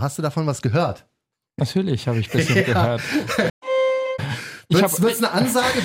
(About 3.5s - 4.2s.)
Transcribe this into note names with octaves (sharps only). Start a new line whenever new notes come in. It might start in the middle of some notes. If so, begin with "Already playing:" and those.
C5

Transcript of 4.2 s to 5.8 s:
Ich Wird's, hab, wird's eine Ansage?